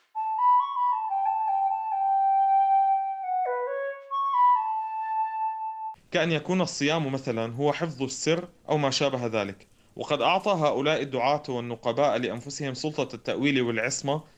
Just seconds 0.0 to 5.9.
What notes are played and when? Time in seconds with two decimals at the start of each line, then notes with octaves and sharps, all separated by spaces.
0.15 A5
0.38 B5
0.60 C#6
0.76 B5
0.93 A5
1.10 G5
1.26 A5
1.48 G5
1.69 A5
1.92 G5
3.23 F#5
3.46 B4
3.67 C#5
4.11 C#6
4.34 B5
4.56 A5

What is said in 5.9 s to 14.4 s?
كأن يكون الصيام مثلا هو حفظ السر أو ما شابه ذلك. وقد أعطى هؤلاء الدعاة والنقباء لأنفسهم سلطة التأويل والعصمة